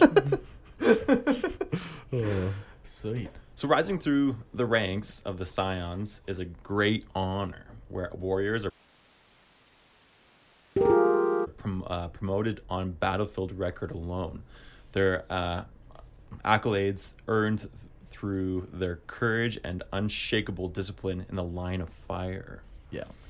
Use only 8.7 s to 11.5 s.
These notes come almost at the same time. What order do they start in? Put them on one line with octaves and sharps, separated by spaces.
G4 A#4 G#4 F4